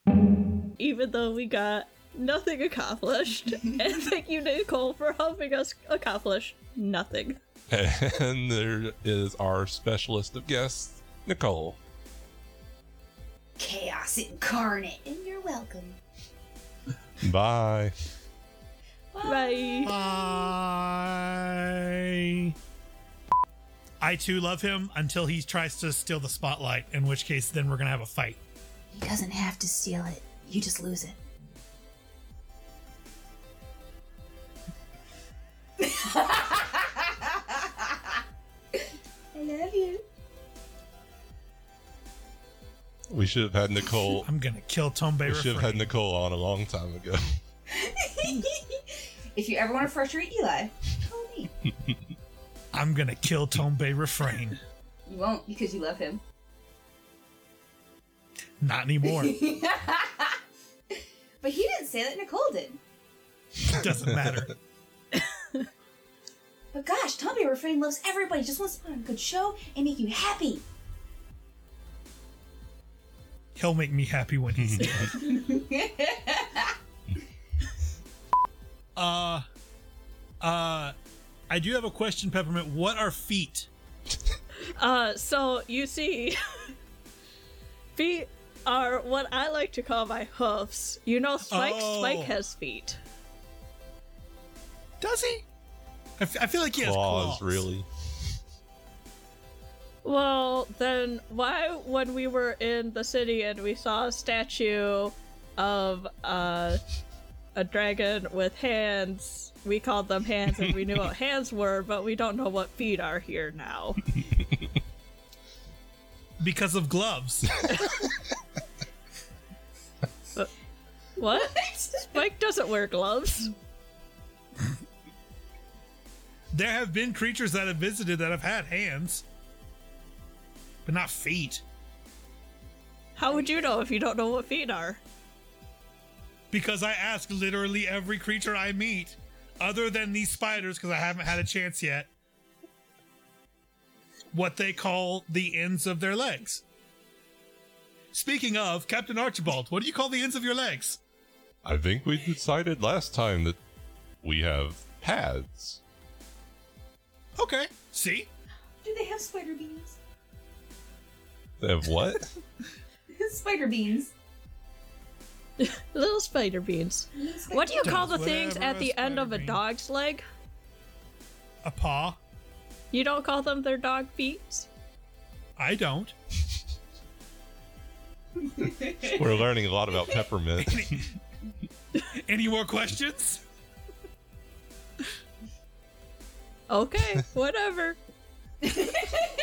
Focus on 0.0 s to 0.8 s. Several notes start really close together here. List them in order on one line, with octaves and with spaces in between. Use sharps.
G3 B3 F2 G#3